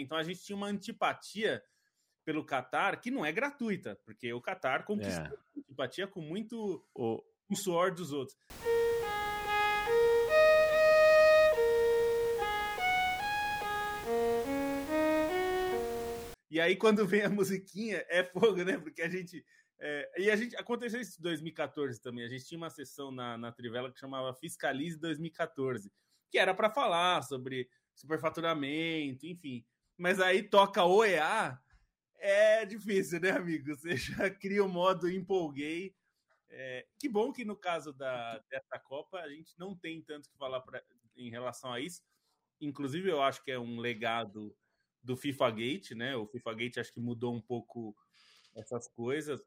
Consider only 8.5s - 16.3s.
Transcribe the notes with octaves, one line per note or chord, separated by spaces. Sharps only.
A#4
G#4
G#4
A#4
D#5
D#5
A#4
G#4
F#5
G#5
G#4
A#3
C#4
D#4
F#4
A#3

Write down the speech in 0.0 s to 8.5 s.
Então a gente tinha uma antipatia pelo Catar que não é gratuita, porque o Catar conquistou É. antipatia com muito O- o suor dos outros.